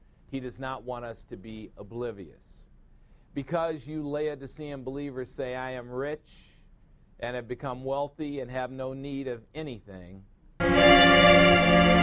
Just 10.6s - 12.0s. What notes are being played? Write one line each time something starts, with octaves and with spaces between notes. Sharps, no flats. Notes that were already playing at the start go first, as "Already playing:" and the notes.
Already playing: G2 F3 C#4
D5 F5
D2 D3 F3 C#4 D5 F5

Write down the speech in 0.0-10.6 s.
He does not want us to be oblivious. Because you Laodicean believers say, I am rich and have become wealthy and have no need of anything,